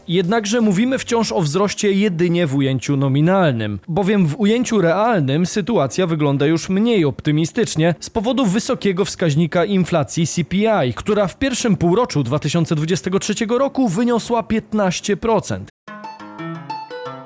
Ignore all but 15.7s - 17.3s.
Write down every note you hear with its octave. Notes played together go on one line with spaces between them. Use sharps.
G#3
A5
G#2
E3
C#3
A5
B4
C3